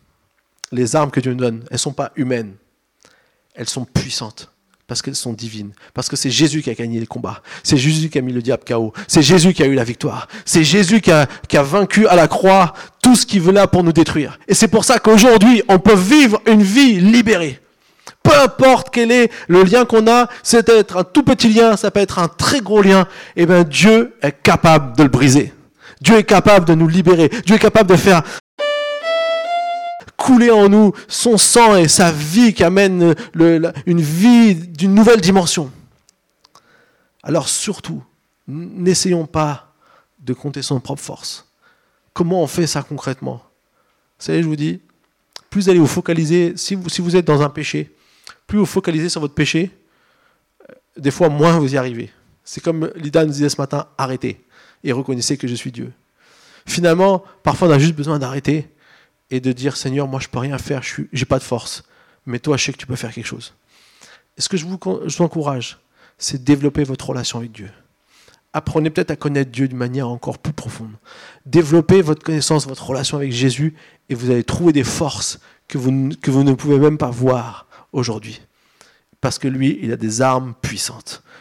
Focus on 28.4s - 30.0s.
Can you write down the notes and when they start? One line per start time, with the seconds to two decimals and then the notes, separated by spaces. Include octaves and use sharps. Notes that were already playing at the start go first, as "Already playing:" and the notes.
28.59 D5
29.03 E5
29.47 F5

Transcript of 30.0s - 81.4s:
couler en nous son sang et sa vie qui amène une vie d'une nouvelle dimension. Alors surtout, n'essayons pas de compter son propre force. Comment on fait ça concrètement? Vous savez, je vous dis, plus allez vous focaliser, si vous, si vous êtes dans un péché, plus vous focalisez sur votre péché, euh, des fois moins vous y arrivez. C'est comme Lida nous disait ce matin, arrêtez et reconnaissez que je suis Dieu. Finalement, parfois on a juste besoin d'arrêter et de dire Seigneur, moi je peux rien faire, je n'ai pas de force. Mais toi, je sais que tu peux faire quelque chose. Ce que je vous, encourage, c'est développer votre relation avec Dieu. Apprenez peut-être à connaître Dieu d'une manière encore plus profonde. Développez votre connaissance, votre relation avec Jésus, et vous allez trouver des forces que vous ne pouvez même pas voir aujourd'hui. Parce que lui, il a des armes puissantes